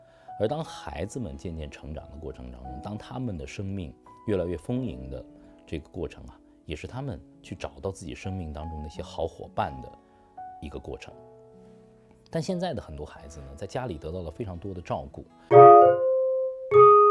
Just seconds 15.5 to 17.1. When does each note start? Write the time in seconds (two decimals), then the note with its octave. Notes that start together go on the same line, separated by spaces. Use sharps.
15.51 F4 G#4 D5 F5 D#6
15.82 C5
16.71 G#4 D#6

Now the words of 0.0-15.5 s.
而当孩子们渐渐成长的过程当中，当他们的生命越来越丰盈的这个过程啊，也是他们去找到自己生命当中那些好伙伴的一个过程。但现在的很多孩子呢，在家里得到了非常多的照顾，